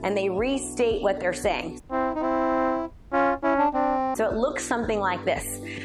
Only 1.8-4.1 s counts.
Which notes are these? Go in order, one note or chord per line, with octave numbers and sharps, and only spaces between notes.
C4 E4
D#4
C4 E4
C#4 F4
C#4 E4
D4
C4 D4